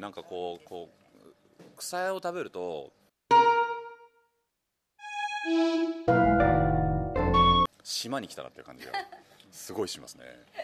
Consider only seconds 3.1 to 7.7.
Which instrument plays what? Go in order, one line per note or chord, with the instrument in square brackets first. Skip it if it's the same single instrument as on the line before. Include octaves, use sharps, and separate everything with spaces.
[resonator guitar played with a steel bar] A#4
[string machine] G#5
E4
[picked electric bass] B2 F#3 A#3 [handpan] E4 B4 F5
[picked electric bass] D#1 A#1 G#3
[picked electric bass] F1 A2 D#3 [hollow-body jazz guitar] F#4 D5
[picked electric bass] E1 D4 [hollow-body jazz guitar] F2 A4 C5
[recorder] C#6